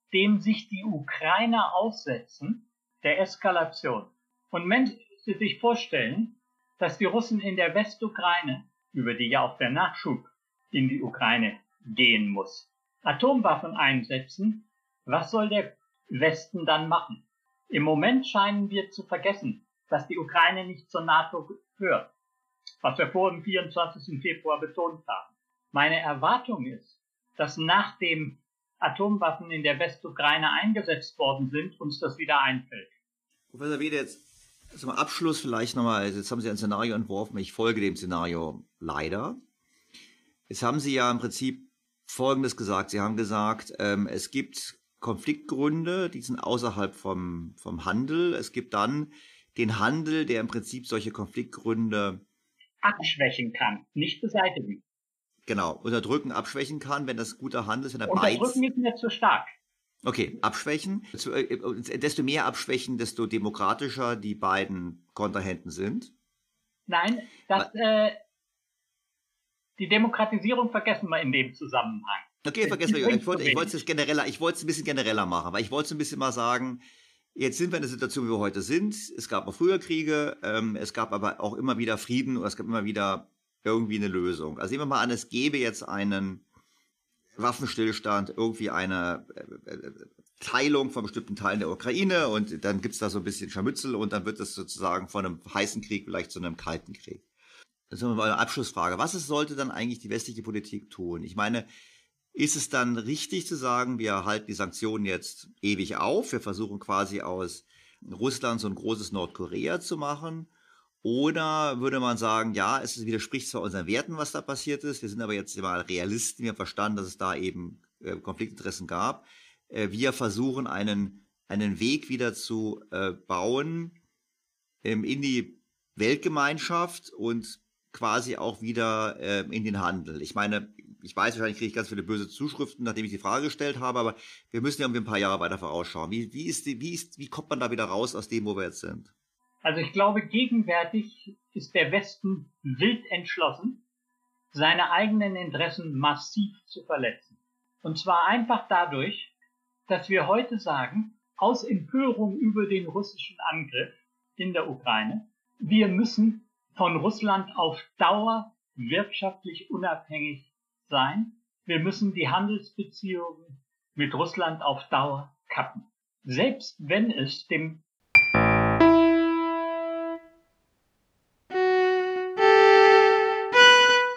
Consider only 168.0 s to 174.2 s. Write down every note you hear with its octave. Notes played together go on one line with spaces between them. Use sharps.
D7
A1
E4
F#4
G4 A4
B4 F#6